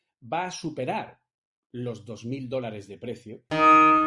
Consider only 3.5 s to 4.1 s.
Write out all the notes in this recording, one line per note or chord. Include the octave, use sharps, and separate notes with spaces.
D#3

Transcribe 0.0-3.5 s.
va a superar los 2.000 dólares de precio,